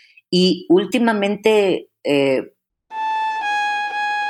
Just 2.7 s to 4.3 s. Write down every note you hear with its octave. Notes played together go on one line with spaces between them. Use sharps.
A5
G#5
G#5